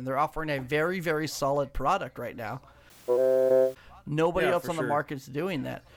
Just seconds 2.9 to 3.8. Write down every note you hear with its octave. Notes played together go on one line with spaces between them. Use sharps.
B2
C3
C3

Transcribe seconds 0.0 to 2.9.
They're offering a very, very solid product right now.